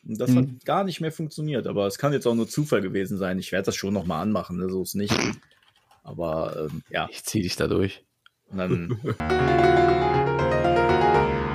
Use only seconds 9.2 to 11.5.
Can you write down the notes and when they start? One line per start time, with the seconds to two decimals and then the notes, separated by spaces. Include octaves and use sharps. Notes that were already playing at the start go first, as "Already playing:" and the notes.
Already playing: D#2
9.30 F#4
9.39 C#3
9.48 F4
9.58 F4
9.63 F3 F#4
9.77 F4
9.88 F3 F#4
10.01 G#4
10.14 C#3 G#4
10.26 A#4
10.39 D#2 C5
10.51 D#5
10.64 F3 F5
10.76 A#4
10.89 D#2 F#4
11.01 G#4
11.14 C#2 A#4